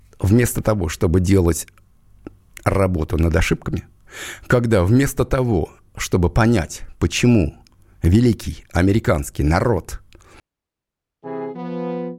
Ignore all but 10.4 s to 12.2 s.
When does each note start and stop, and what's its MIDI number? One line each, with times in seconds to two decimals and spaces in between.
11.24 11.49 48
11.24 11.49 52
11.24 11.49 68
11.54 12.11 53
11.54 12.11 59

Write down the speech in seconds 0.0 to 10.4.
вместо того, чтобы делать работу над ошибками, когда вместо того, чтобы понять, почему великий американский народ